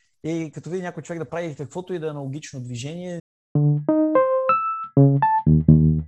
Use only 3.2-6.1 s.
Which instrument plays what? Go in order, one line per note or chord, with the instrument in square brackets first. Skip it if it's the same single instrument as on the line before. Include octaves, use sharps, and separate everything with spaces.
[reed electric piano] D3
D#4
C5
E6
C#3
A5
D#2
D#2